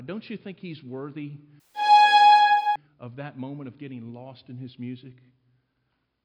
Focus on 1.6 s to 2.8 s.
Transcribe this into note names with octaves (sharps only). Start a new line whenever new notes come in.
G#5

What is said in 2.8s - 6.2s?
of that moment of getting lost in His music?